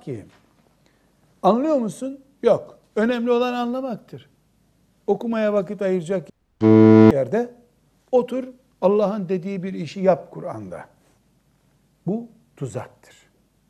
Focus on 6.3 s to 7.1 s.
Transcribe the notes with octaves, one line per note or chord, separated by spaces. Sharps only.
A2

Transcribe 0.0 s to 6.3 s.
ki, anlıyor musun? Yok. Önemli olan anlamaktır. Okumaya vakit ayıracak